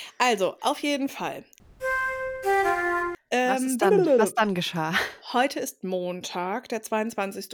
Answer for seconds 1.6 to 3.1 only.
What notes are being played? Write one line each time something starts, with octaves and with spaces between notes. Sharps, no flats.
C5
G4
F4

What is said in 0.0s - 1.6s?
also, auf jeden Fall.